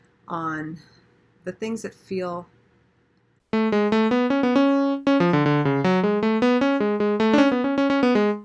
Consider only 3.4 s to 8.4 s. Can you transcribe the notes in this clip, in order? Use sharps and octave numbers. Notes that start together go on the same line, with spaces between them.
A3
G#3
A3
B3
C#4
B3
C#4
C#4
F3
D3
D3
C#3
F#3
G#3
A3
B3
C#4
G#3
G#3
A3
D4
C#4
B3
C#4
C#4
C#4
B3
G#3